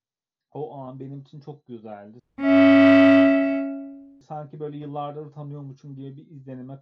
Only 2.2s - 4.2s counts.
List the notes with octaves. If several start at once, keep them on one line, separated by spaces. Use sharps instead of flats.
C#4 E5